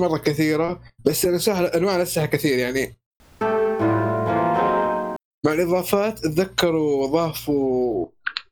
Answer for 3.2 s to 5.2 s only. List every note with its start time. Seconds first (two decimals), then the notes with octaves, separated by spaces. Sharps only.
3.41 A3 G4 A4
3.79 A2 G3 F4 F#4
4.26 E3 F3 A#3 F4
4.54 F#3 C4 D#4 G#4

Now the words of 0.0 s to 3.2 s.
مرة كثيرة بس أنا سهل أنواع الأسلحة كثير. يعني